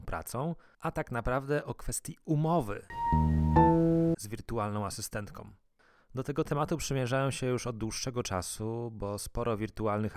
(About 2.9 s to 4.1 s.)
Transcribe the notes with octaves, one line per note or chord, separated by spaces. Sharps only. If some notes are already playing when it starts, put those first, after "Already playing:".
Already playing: A#5
D#2
E3 A5